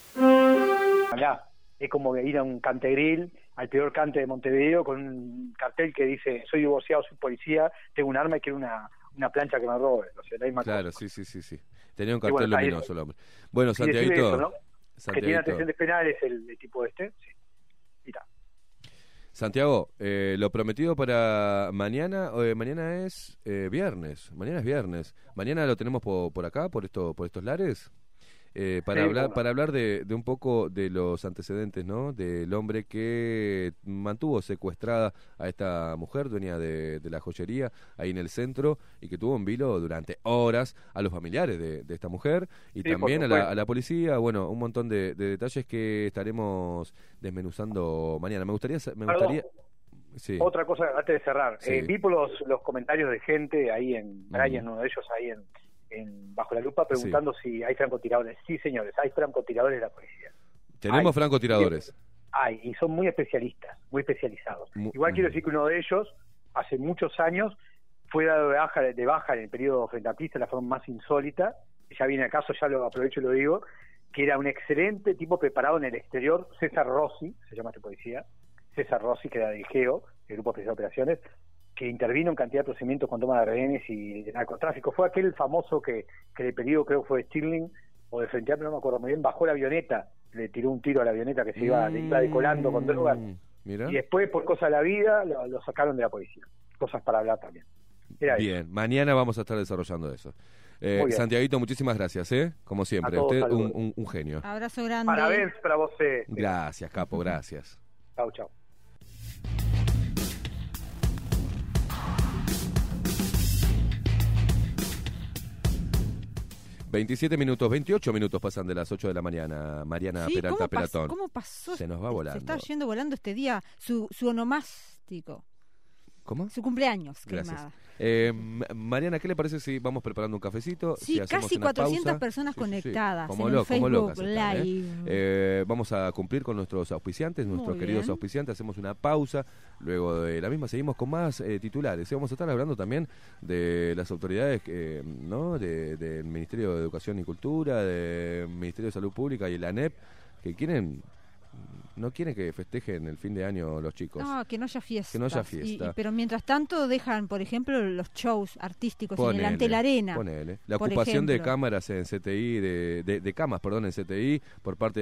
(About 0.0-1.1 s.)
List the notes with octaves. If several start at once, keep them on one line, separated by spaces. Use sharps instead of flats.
C4
G4